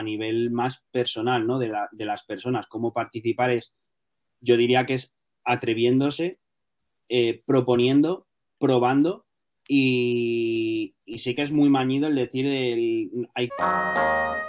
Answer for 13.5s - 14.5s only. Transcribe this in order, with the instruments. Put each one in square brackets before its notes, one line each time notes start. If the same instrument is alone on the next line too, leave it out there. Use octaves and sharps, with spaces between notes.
[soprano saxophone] C#5
[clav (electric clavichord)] F2 D#3 F#3 [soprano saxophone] D#5
[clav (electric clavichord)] D#2 D#3 G#3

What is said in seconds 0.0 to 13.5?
nivel más personal, ¿no? De, de las personas, cómo participar es, yo diría que es atreviéndose, eh, proponiendo, probando y, sí que es muy mañido el decir hay